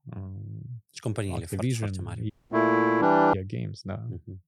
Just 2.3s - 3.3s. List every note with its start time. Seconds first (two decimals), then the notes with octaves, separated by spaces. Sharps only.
2.52 A#2 A3 E4
3.01 E3 G3 D4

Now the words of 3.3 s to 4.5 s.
EA Games, da. Mhm.